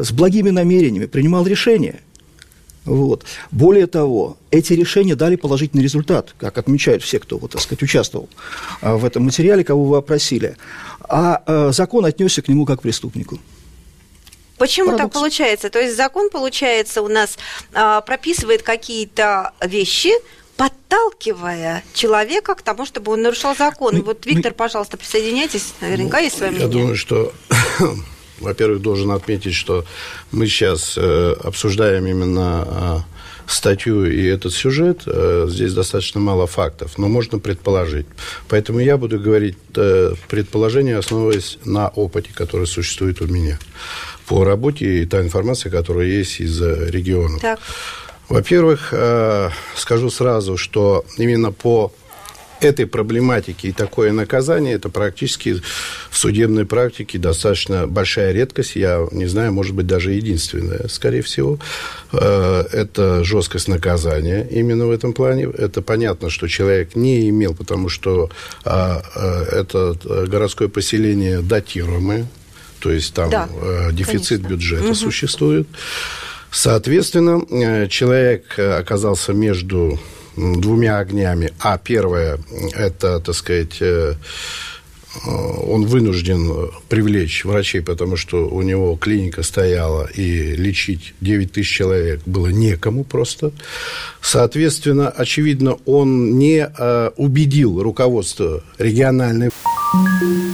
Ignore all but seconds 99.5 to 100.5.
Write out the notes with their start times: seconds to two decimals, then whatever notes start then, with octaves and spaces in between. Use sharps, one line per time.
99.66 A#5
99.77 D6
99.94 F#3
100.06 G#6
100.21 F4
100.36 F#3